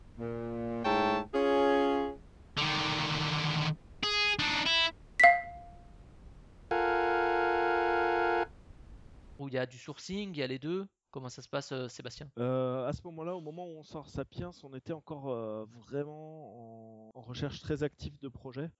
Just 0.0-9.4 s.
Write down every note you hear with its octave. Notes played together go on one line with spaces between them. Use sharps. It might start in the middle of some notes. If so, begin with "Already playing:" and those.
A#2
G#2 A3 E4 C#5 G5 A5
C#4 F4 G#4
D3 D#3
G#4
D4 D#4
E4
F5 B6
F4 A4 A#4 F5 F#5 G#5